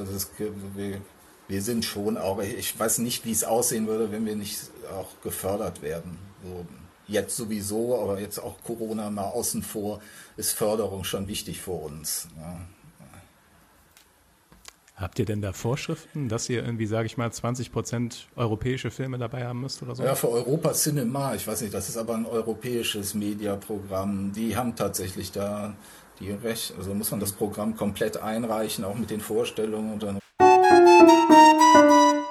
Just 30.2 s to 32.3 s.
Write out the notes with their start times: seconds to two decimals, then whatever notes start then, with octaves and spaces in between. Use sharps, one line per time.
30.40 F#4 A5
30.63 G#5
30.70 F4
30.85 A5
31.00 E4
31.08 A#5
31.30 D#4 A#5
31.59 B5
31.74 D4
31.90 B5